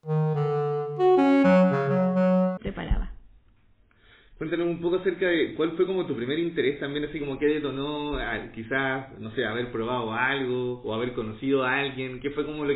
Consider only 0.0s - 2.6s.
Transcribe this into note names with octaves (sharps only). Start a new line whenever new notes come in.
D#3
D3
F#4
C#4
F#3
C#3
F#3
F#3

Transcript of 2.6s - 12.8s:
preparaba. Cuéntanos un poco acerca de cuál fue como tu primer interés también, así como qué detonó, quizás, no sé, haber probado algo o haber conocido a alguien, ¿qué fue como lo